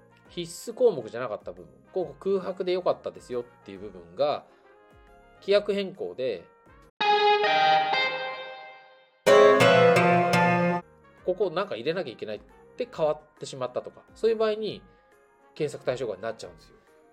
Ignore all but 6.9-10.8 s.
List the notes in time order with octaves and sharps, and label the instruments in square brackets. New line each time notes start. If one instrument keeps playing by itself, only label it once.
[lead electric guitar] G#4 G#5
D#5 G5
C5
[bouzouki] G#3 C4 E4 C#5
F3 B4 E5
F3
F3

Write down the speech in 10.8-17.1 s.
ここなんか入れなきゃいけないって変わってしまったとか、そういう場合に検索対象外になっちゃうんですよ。